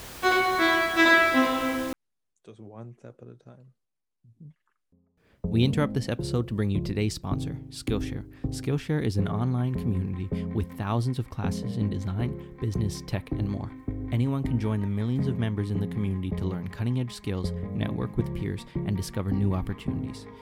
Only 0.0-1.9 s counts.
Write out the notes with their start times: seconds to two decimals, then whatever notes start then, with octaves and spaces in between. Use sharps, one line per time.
0.23 F#4
0.59 E4
0.97 E4
1.34 C4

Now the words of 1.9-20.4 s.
just one step at a time. Mm-hmm. We interrupt this episode to bring you today's sponsor, Skillshare. Skillshare is an online community with thousands of classes in design, business, tech, and more. Anyone can join the millions of members in the community to learn cutting edge skills, network with peers, and discover new opportunities.